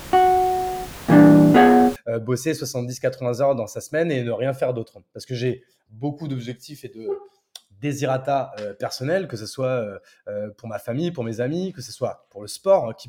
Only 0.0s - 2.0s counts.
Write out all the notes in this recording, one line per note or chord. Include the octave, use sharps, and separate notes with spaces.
F#4
A#2 E3 G3 D4
B3 F4 G#4 C#5 E5 F#5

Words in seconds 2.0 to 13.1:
bosser 70-80 heures dans sa semaine et ne rien faire d'autre. Parce que j'ai beaucoup d'objectifs et de, désirata euh, personnel, que ce soit euh, euh, pour ma famille, pour mes amis, que ce soit pour le sport, hein, qui